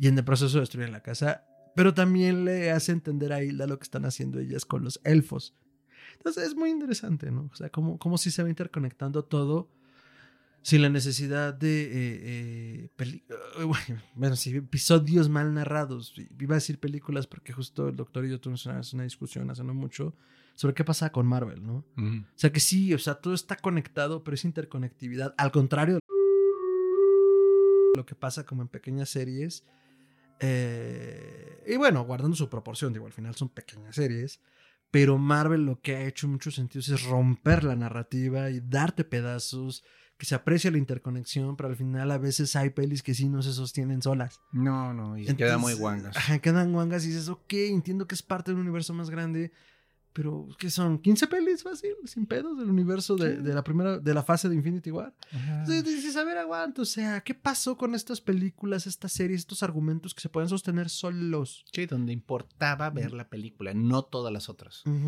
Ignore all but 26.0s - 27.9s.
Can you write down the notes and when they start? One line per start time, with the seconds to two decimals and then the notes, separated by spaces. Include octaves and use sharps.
26.11 G4
26.53 F#4
26.95 G4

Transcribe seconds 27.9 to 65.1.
lo que pasa como en pequeñas series. Eh, y bueno, guardando su proporción, digo, al final son pequeñas series, pero Marvel lo que ha hecho en muchos sentidos es romper la narrativa y darte pedazos, que se aprecia la interconexión, pero al final a veces hay pelis que sí no se sostienen solas. No, no, y queda muy Entonces, guangas. Ajá, quedan guangas y dices, ok, entiendo que es parte de un universo más grande, pero ¿qué son? ¿15 pelis fácil? Sin pedos del universo de, de la primera, de la fase de Infinity War. Ajá. Entonces dices, a ver, aguanta, o sea, ¿qué pasó con estas películas, estas series, estos argumentos que se pueden sostener solos? Sí, donde importaba ver la película, no todas las otras.